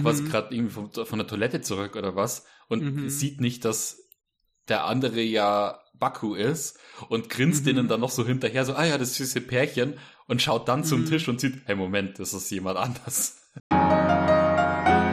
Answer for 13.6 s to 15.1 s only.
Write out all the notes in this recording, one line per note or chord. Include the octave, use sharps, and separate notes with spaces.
F#1 F2 D#3 F#3 G#5
D#5
F5
D#5
F5
F2 F3 G#3 F#5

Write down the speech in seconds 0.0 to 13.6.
was gerade irgendwie von, von, der Toilette zurück oder was und mhm. sieht nicht, dass der andere ja Baku ist und grinst mhm. denen dann noch so hinterher, so, ah ja, das süße Pärchen und schaut dann zum mhm. Tisch und sieht, hey Moment, das ist jemand anders.